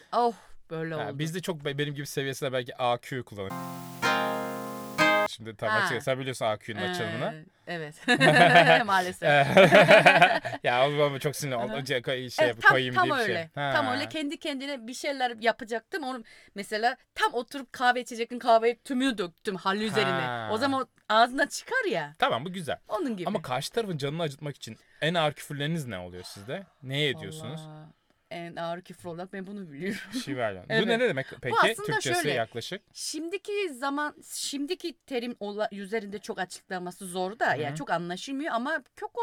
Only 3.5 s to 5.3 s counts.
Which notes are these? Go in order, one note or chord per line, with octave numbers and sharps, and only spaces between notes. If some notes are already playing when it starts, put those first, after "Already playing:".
Already playing: C3 F3 C4
G#3 C4 F4 A#4
G#3 D#4 G#4 C5